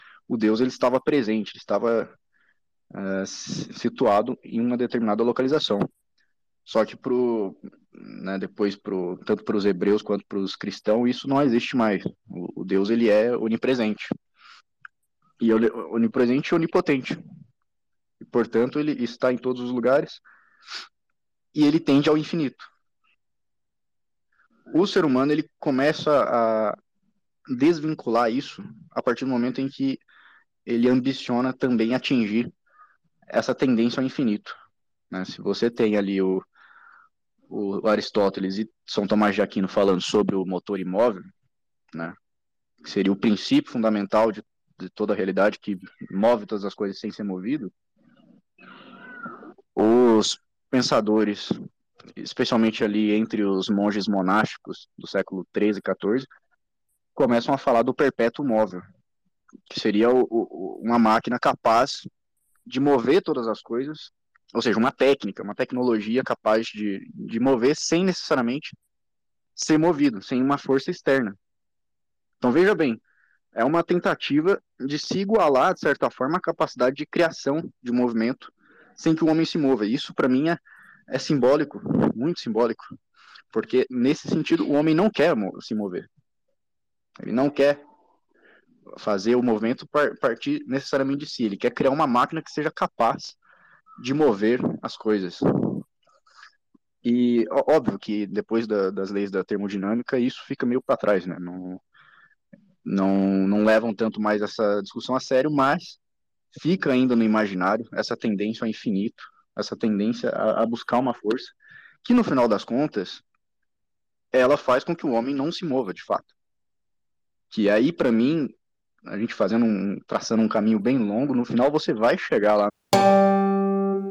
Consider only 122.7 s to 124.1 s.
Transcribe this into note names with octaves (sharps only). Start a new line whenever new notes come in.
G3